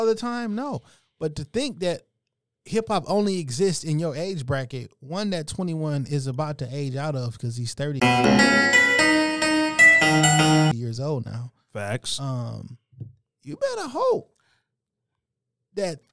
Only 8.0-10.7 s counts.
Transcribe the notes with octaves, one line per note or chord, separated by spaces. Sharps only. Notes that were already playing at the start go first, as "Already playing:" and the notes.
B2
C#2
C#4
B4
D#4
D#4
E5
D#3
F#5
D#3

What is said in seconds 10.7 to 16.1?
years old now, Facts. um, you better hope that